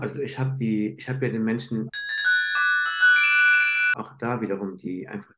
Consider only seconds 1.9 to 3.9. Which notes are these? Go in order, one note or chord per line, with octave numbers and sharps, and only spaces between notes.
G#6
A6
G#6
F#6
D6
E6
F#6
D7
E7
D7
E7
D7
E7
D7
E7
D7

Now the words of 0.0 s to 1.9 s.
also ich habe die, ich habe ja den Menschen